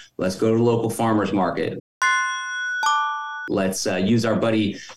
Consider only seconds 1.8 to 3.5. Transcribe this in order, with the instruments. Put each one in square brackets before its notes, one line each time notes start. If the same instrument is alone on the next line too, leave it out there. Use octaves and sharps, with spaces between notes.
[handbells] C6 A6 C7 [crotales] F#6
[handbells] A5 D6